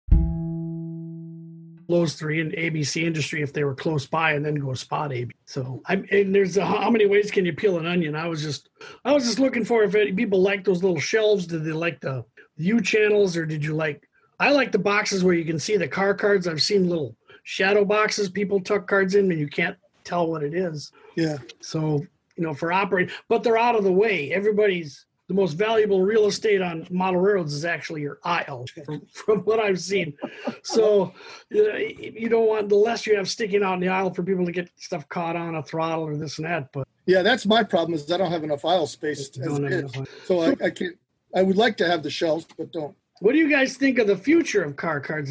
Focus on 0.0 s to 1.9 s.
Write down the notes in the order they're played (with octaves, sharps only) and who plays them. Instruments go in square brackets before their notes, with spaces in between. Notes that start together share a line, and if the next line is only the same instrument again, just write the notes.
[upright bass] E3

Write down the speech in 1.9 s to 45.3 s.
those three in ABC industry if they were close by, and then go spot AB. So I and there's a, how many ways can you peel an onion? I was just I was just looking for if any people like those little shelves. Did they like the U channels, or did you like I like the boxes where you can see the car cards. I've seen little shadow boxes people tuck cards in and you can't tell what it is. Yeah. So, you know, for operating, but they're out of the way. Everybody's the most valuable real estate on model railroads is actually your aisle from, from what I've seen. So you don't want the less you have sticking out in the aisle for people to get stuff caught on a throttle or this and that. But Yeah, that's my problem is I don't have enough aisle space you as it have is. enough- So I, I can't. I would like to have the shelves, but don't. What do you guys think of the future of car cards